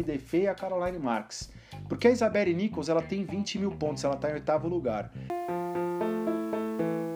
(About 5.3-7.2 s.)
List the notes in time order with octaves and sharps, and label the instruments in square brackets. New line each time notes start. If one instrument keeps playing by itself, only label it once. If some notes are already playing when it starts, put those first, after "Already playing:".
Already playing: [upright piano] F4
F3
F3
A3
E4
A3
E3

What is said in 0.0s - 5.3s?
Defey e a Caroline Marks. Porque a Isabelle Nichols ela tem 20 mil pontos, ela está em oitavo lugar.